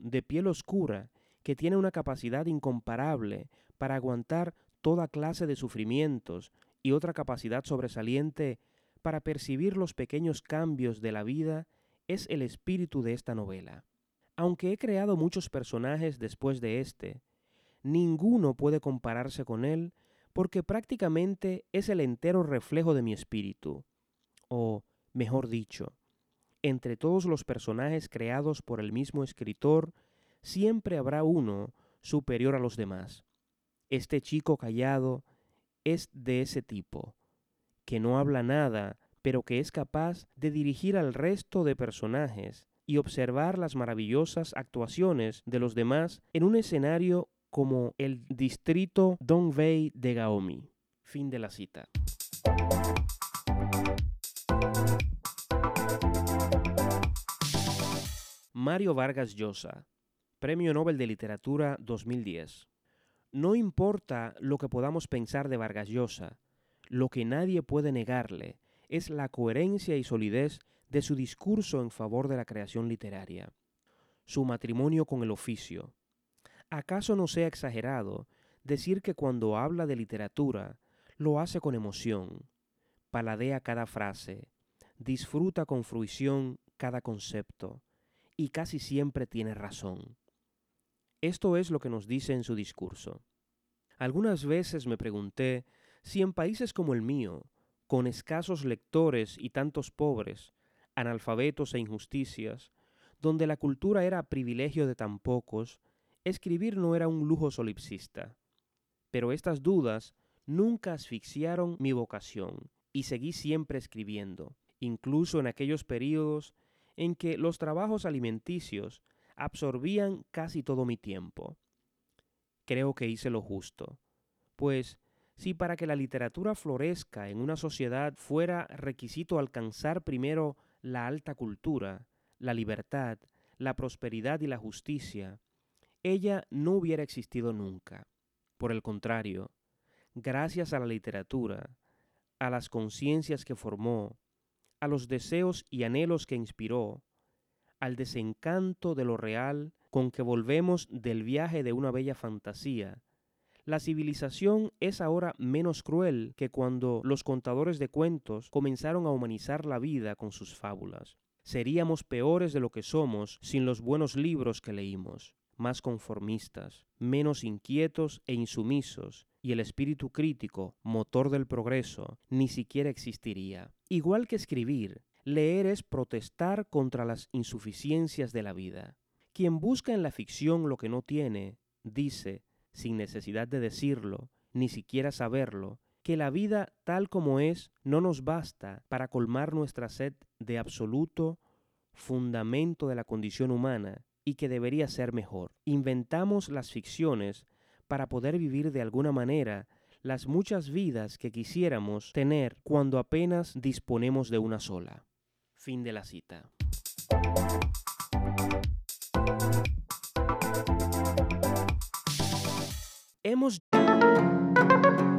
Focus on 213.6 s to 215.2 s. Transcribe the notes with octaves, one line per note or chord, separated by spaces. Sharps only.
A#2 F3 A3 C#4 E4 A4
A4
A#4
F#2 C#3 F3
D#2 C#3 F#3 B4
C5
C#5
C#3 F#3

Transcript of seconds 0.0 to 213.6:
de piel oscura, que tiene una capacidad incomparable para aguantar toda clase de sufrimientos y otra capacidad sobresaliente para percibir los pequeños cambios de la vida es el espíritu de esta novela. Aunque he creado muchos personajes después de este, ninguno puede compararse con él porque prácticamente es el entero reflejo de mi espíritu. O, mejor dicho, entre todos los personajes creados por el mismo escritor, siempre habrá uno superior a los demás. Este chico callado es de ese tipo, que no habla nada, pero que es capaz de dirigir al resto de personajes y observar las maravillosas actuaciones de los demás en un escenario como el distrito Dongwei de Gaomi. Fin de la cita. Mario Vargas Llosa, Premio Nobel de Literatura 2010. No importa lo que podamos pensar de Vargas Llosa, lo que nadie puede negarle es la coherencia y solidez de su discurso en favor de la creación literaria, su matrimonio con el oficio. ¿Acaso no sea exagerado decir que cuando habla de literatura lo hace con emoción, paladea cada frase, disfruta con fruición cada concepto y casi siempre tiene razón? Esto es lo que nos dice en su discurso. Algunas veces me pregunté si en países como el mío, con escasos lectores y tantos pobres, analfabetos e injusticias, donde la cultura era privilegio de tan pocos, escribir no era un lujo solipsista. Pero estas dudas nunca asfixiaron mi vocación y seguí siempre escribiendo, incluso en aquellos períodos en que los trabajos alimenticios absorbían casi todo mi tiempo. Creo que hice lo justo, pues si para que la literatura florezca en una sociedad fuera requisito alcanzar primero la alta cultura, la libertad, la prosperidad y la justicia, ella no hubiera existido nunca. Por el contrario, gracias a la literatura, a las conciencias que formó, a los deseos y anhelos que inspiró, al desencanto de lo real con que volvemos del viaje de una bella fantasía, la civilización es ahora menos cruel que cuando los contadores de cuentos comenzaron a humanizar la vida con sus fábulas. Seríamos peores de lo que somos sin los buenos libros que leímos, más conformistas, menos inquietos e insumisos, y el espíritu crítico, motor del progreso, ni siquiera existiría. Igual que escribir, leer es protestar contra las insuficiencias de la vida. Quien busca en la ficción lo que no tiene, dice, sin necesidad de decirlo, ni siquiera saberlo, que la vida tal como es no nos basta para colmar nuestra sed de absoluto fundamento de la condición humana y que debería ser mejor. Inventamos las ficciones para poder vivir de alguna manera las muchas vidas que quisiéramos tener cuando apenas disponemos de una sola. Fin de la cita. Hemos